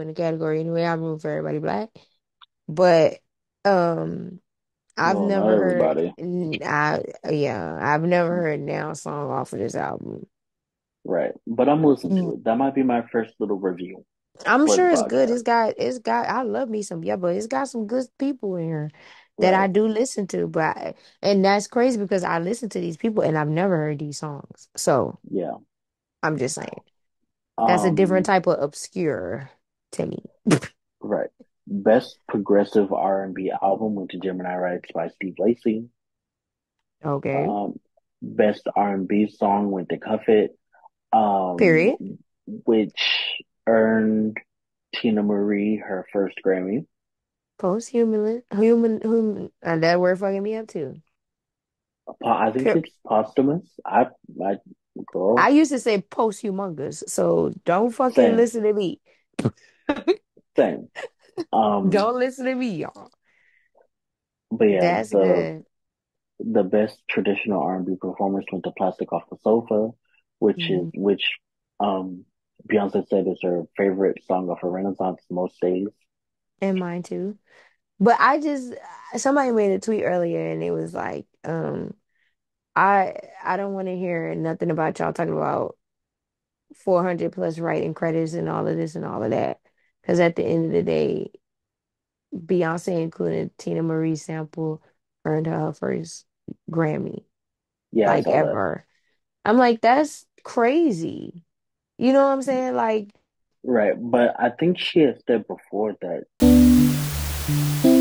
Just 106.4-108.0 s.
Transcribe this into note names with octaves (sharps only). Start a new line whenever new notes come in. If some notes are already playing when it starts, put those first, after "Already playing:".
D2 B3 D4
D3
D2
D3
C4 E4